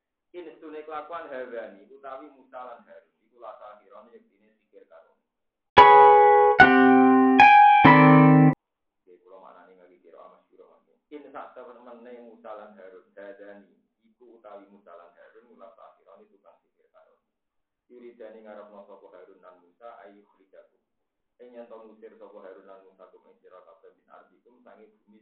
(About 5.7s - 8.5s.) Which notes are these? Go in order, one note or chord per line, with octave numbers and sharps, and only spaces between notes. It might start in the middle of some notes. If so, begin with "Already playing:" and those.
G#4 B4 C#5 B5
C4 G4 F#5
G5 G#5
D#3 C4 A4 D5 B5